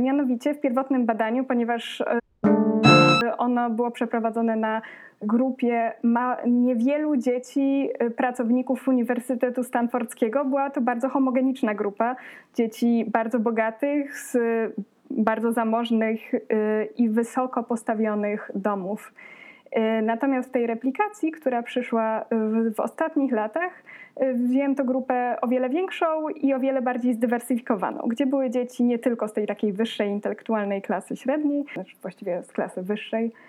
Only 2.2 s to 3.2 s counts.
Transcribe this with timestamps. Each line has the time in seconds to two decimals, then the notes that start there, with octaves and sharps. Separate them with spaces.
2.44 G#3 A3 D4
2.85 D3 F3 A#3 E6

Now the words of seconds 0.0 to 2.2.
Mianowicie w pierwotnym badaniu, ponieważ y,